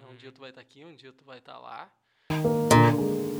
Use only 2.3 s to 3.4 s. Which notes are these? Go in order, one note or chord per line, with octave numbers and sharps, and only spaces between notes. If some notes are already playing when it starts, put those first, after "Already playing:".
Already playing: D#3
A#3
A#2 D3
G#3